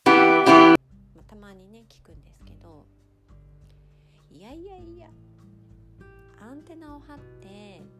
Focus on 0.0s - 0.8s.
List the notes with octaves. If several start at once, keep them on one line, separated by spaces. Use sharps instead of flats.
E3 B3 E4 G4
E3 B3 E4 G4